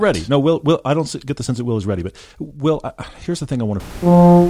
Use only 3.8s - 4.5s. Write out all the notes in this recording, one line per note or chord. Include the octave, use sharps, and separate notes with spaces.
F3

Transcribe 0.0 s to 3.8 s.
ready. No, Will. Will. I don't get the sense that Will is ready. But Will, uh, here's the thing: I want